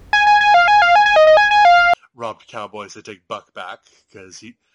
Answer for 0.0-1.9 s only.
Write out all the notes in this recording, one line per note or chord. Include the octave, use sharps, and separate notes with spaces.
G#5
G#5
G#5
F5
G#5
F5
G#5
G#5
D#5
D#5
G#5
G#5
F5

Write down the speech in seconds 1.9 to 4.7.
robbed cowboys to take Buck back because he